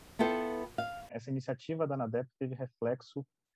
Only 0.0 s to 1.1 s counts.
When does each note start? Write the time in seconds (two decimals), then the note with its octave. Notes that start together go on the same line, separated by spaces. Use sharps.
0.19 B3 E4 F4 A4 G5
0.78 F5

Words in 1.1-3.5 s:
Essa iniciativa da ANADEP teve reflexo